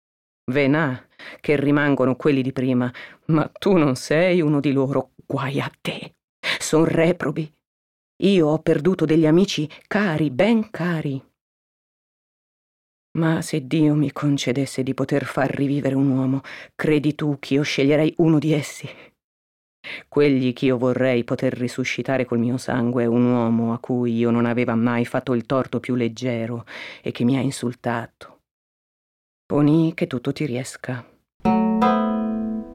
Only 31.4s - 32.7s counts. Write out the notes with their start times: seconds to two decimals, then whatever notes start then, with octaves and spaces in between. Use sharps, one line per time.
31.45 F#3 A3
31.82 B3 E4 C5